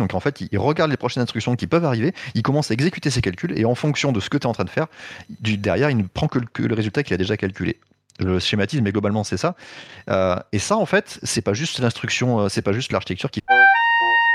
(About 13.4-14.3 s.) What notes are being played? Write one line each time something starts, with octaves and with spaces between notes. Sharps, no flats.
B2 G5
A#5
A#2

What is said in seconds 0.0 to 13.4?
Donc en fait, ils regardent les prochaines instructions qui peuvent arriver. Ils commencent à exécuter ces calculs et en fonction de ce que tu es en train de faire, derrière, il ne prend que le résultat qu'il a déjà calculé le schématisme, mais globalement c'est ça. Euh, et ça, en fait, c'est pas juste l'instruction, euh, c'est pas juste l'architecture qui